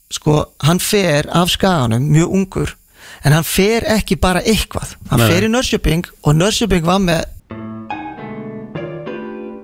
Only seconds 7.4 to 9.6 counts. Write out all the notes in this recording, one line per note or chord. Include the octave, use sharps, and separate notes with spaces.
A2
C2 G2 D#4 F#5 G#5
B2 D3 G#3 A3
D#3 F4 C#5 D5
A3 C#4 D4 F4 G4 B4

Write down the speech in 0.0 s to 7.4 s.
sko, hann fer af skaganum mjög ungur en hann fer ekki bara eitthvað hann Nei. fer í Norrköping og Norrköping var með